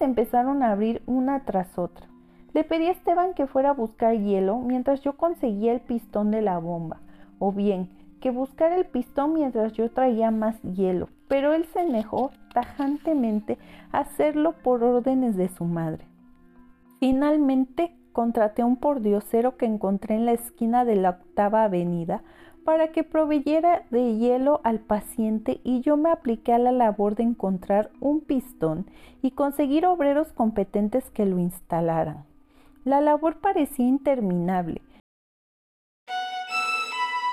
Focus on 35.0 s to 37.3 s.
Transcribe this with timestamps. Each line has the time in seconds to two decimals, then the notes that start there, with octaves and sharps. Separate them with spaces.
36.09 F#5
36.49 E6 E7
36.94 B5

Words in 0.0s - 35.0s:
empezaron a abrir una tras otra. Le pedí a Esteban que fuera a buscar hielo mientras yo conseguía el pistón de la bomba, o bien que buscara el pistón mientras yo traía más hielo, pero él se negó tajantemente a hacerlo por órdenes de su madre. Finalmente contraté a un pordiosero que encontré en la esquina de la octava avenida para que proveyera de hielo al paciente y yo me apliqué a la labor de encontrar un pistón y conseguir obreros competentes que lo instalaran. La labor parecía interminable